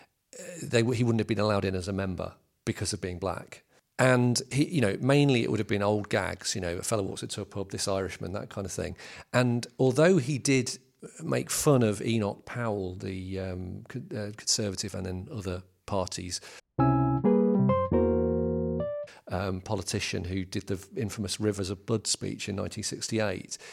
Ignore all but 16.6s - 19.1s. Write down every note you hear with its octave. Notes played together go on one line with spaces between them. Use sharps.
C#2 C3 C#4 E4 G#5 E6
G3 A#3 G#4 B4
C3 G3
F#2 C5 C6
E2 E3 A#3 F#4 A#4 C5
D5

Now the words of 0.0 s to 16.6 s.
uh, they he wouldn't have been allowed in as a member because of being black. And he, you know, mainly it would have been old gags. You know, a fellow walks into a pub, this Irishman, that kind of thing. And although he did make fun of Enoch Powell, the um, uh, conservative, and then other Party's